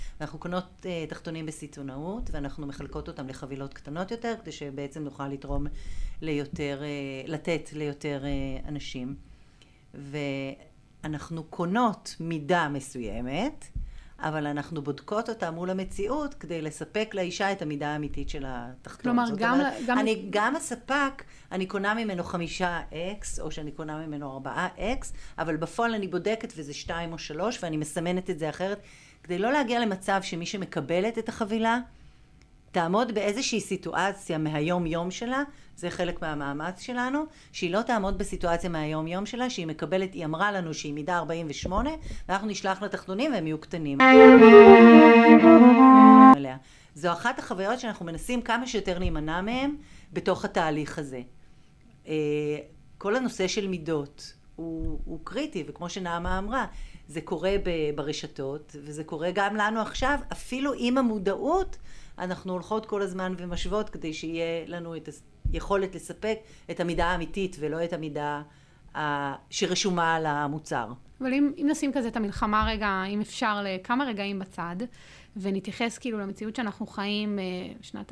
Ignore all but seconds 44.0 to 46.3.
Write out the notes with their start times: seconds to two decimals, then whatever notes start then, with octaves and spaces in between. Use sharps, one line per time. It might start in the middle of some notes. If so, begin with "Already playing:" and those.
Already playing: C4
44.13 A4
44.32 A#4
44.39 A#3 A4
44.51 G#4
44.65 G4
44.77 F4
44.91 D#4
45.25 D#4
45.41 A#3 E4
45.59 B3
45.76 C4
45.93 A3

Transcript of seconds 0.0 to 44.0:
אנחנו קונות אה, תחתונים בסיטונאות, ואנחנו מחלקות אותם לחבילות קטנות יותר, כדי שבעצם נוכל לתרום ליותר, אה, לתת ליותר אה, אנשים. ואנחנו קונות מידה מסוימת, אבל אנחנו בודקות אותה מול המציאות כדי לספק לאישה את המידה האמיתית של התחתון. כלומר, גם... אומרת, גם... אני, גם הספק, אני קונה ממנו חמישה אקס, או שאני קונה ממנו ארבעה אקס, אבל בפועל אני בודקת וזה שתיים או שלוש, ואני מסמנת את זה אחרת, כדי לא להגיע למצב שמי שמקבלת את החבילה, תעמוד באיזושהי סיטואציה מהיום-יום שלה, זה חלק מהמאמץ שלנו, שהיא לא תעמוד בסיטואציה מהיום-יום שלה, שהיא מקבלת, היא אמרה לנו שהיא מידה 48, ואנחנו נשלח לתחתונים והם יהיו קטנים